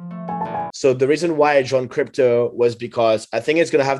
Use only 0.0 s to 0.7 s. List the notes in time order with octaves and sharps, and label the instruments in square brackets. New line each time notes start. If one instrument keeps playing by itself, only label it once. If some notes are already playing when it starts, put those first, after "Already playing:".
Already playing: [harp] F3
A3
[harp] A3 [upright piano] G#5
[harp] A#1 [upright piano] A5
[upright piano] G#5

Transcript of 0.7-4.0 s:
So the reason why I joined crypto was because I think it's going to have